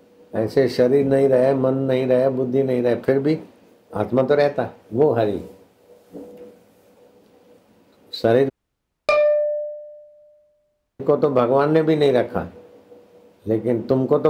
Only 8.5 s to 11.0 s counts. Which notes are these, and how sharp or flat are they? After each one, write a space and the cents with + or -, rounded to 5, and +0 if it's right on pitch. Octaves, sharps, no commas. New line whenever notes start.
D5 +25